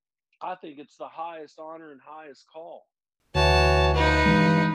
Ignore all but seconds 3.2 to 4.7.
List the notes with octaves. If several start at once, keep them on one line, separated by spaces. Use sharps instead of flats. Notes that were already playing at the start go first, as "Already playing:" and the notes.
D2 E3 F#4 C#5 A5
F3 D#4 B4
G2 E3 G#3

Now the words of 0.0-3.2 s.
I think it's the highest honor and highest call.